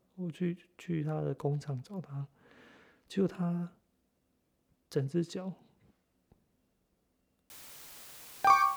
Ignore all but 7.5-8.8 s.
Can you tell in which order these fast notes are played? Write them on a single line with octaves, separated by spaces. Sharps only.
G5 D6 C#6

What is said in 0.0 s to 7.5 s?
我去去他的工厂找他，结果他整只脚，